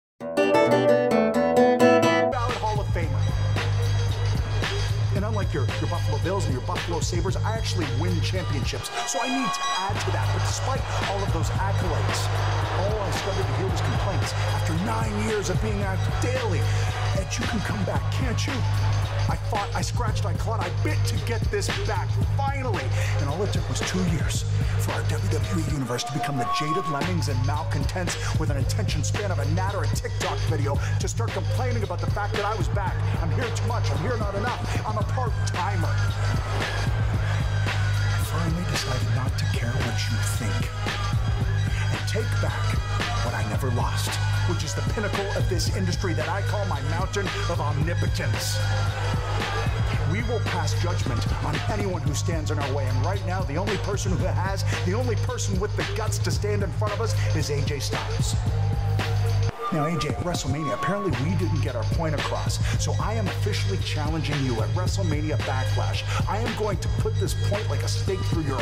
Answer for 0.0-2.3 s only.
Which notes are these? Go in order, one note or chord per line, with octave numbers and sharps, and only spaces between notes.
E2
D4 G4
E2
E4 A4
B2
D4 G4
B2 B3
E2 A3
E2 B3
A2 B3
A2 B3 E4
E3 B3 E4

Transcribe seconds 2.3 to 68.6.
ballot Hall of Famer. And unlike your, your Buffalo Bills and your Buffalo Sabres, I actually win championships. So I need to add to that. But despite all of those accolades, all I started to hear was complaints. After nine years of being out daily, Ed, you can come back, can't you? I fought, I scratched, I clawed, I bit to get this back, finally. And all it took was two years for our WWE Universe to become the jaded lemmings and malcontents with an attention span of a gnat or a TikTok video to start complaining about the fact that I was back. I'm here too much, I'm here not enough, I'm a part timer. I finally decided not to care what you think and take back what I never lost, which is the pinnacle of this industry that I call my mountain of omnipotence. We will pass judgment on anyone who stands in our way, and right now, the only person who has, the only person with the guts to stand in front of us is AJ Styles. Now, AJ, WrestleMania, apparently we didn't get our point across. So I am officially challenging you at WrestleMania Backlash. I am going to put this point like a stake through your